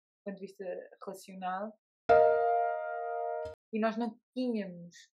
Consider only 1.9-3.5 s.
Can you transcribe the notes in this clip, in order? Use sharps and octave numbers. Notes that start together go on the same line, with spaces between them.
A#4 D#5 F5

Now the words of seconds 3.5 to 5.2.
e nós não tínhamos